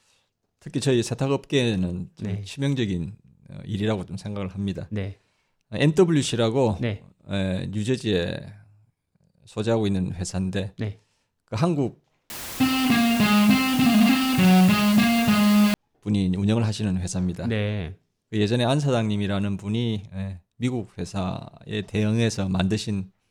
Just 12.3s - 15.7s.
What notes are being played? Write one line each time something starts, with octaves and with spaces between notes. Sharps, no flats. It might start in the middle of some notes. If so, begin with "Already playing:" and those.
C4
A#3
G#3
C4
C4
A#3
G#3
A#3
C4
F#3
G#3
A#3
G#3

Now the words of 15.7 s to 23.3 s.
분이 운영을 하시는 회사입니다. 네. 그 예전에 안 사장님이라는 분이 예, 미국 회사에 대응해서 만드신